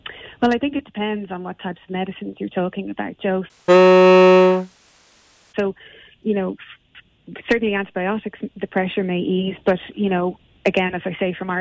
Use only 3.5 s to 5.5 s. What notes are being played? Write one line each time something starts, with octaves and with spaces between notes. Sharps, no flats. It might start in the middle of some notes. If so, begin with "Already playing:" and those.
F#3